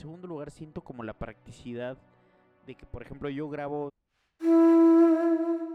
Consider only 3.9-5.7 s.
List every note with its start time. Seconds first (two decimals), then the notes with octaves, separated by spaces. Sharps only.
4.42 E4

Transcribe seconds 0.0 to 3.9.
segundo lugar siento como la practicidad de que, por ejemplo, yo grabo,